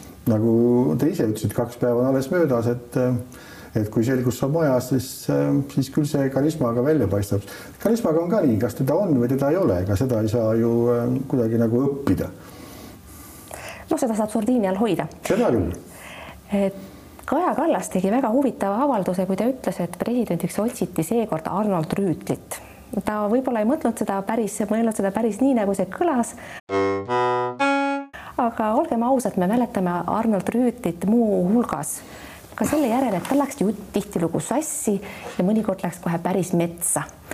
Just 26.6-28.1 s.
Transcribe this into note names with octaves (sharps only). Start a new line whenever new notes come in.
G2
B2
C#4